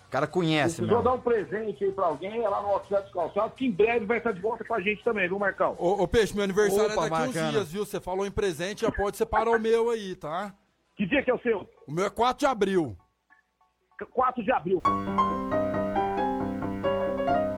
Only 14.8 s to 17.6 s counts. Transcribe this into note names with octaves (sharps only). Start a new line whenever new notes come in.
G2 C#6
G3
C6
C4
G2 D#5
G2 D#5
G3 G5
C4 G#5
G2
G2
G3 C#5
C#5
C4
C#5
G2 F5
D#5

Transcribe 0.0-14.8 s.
O cara conhece, Precisou dar meu. um presente aí pra alguém, é lá no Outlet dos Calçados, que em breve vai estar de volta com a gente também, viu, Marcão? Ô, ô, Peixe, meu aniversário Opa, é daqui bacana. uns dias, viu? Você falou em presente, já pode separar o meu aí, tá? Que dia que é o seu? O meu é 4 de abril. 4 de abril.